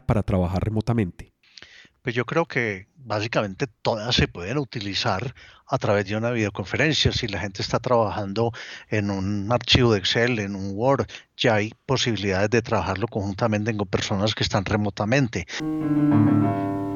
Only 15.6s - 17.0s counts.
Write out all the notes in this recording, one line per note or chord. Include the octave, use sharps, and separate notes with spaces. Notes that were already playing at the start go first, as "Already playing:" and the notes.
Already playing: D#3
D3
D3
A2
A2
G2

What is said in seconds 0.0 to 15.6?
para trabajar remotamente. Pues yo creo que básicamente todas se pueden utilizar a través de una videoconferencia. Si la gente está trabajando en un archivo de Excel, en un Word, ya hay posibilidades de trabajarlo conjuntamente con personas que están remotamente.